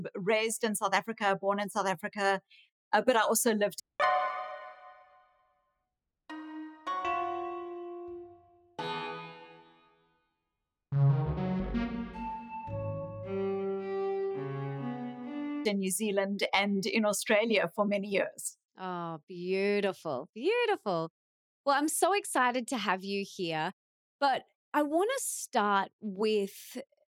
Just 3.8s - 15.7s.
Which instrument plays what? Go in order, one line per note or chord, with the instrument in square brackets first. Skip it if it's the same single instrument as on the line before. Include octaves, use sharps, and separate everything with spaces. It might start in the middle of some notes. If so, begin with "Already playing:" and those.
[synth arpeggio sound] D5 D#5 F#5 C6
[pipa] D#4
F#3 F#5 C#6
[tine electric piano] F4
[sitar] E3 [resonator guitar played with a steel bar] B3 G#4 A5
[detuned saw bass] C#3
D#3
D2
F#3
G1
A#3
[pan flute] A5
[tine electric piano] G#1 [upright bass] G#2 F3 [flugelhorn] C#5
[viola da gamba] G3
G4
C#3
B3
D4